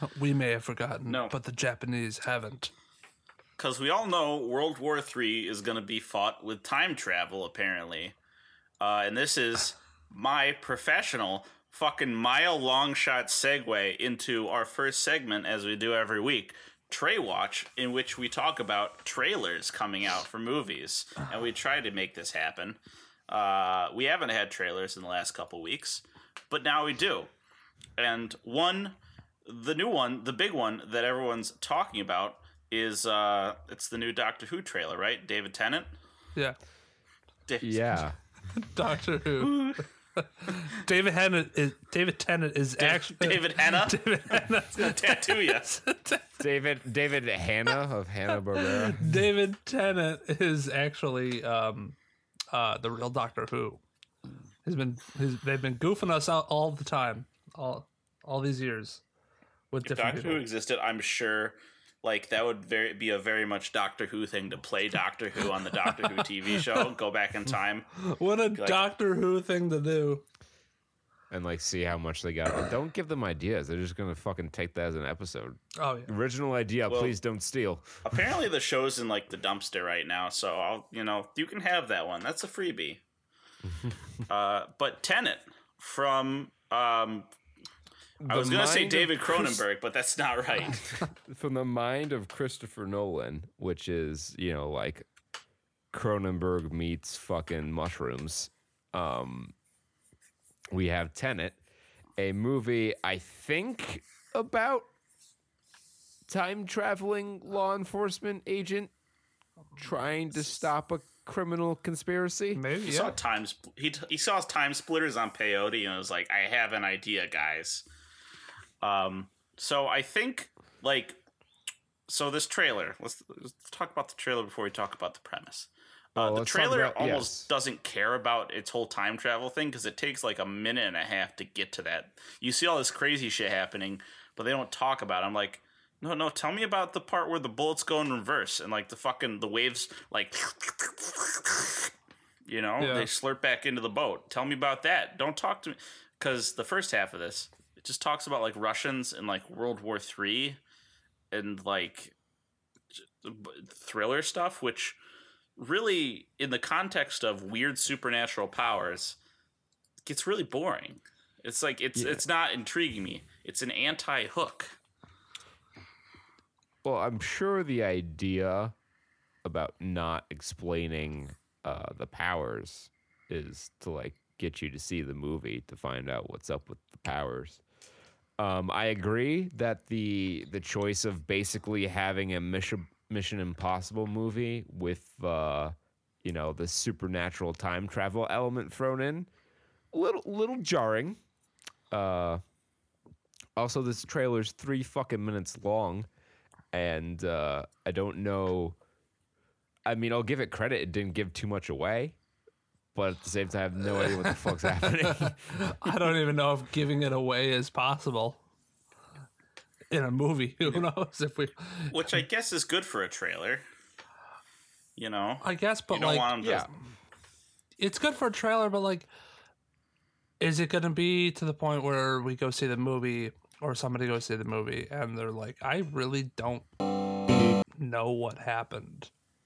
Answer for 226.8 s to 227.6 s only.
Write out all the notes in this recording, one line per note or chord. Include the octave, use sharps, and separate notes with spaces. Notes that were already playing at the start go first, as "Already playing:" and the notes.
Already playing: G2 D3 G3 C4
G2 B2 D3 G3 C4
A#2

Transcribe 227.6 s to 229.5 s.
know what happened